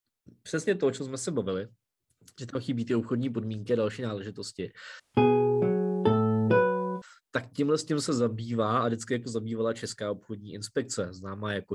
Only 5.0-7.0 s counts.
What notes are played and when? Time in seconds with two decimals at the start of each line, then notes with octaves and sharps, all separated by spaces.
5.17 B2 G#4
5.62 F#3
6.05 A2 A4
6.50 F#3 B4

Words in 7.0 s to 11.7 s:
tak tímhle s tím se zabývá a vždycky jako zabývala Česká obchodní inspekce, známá jako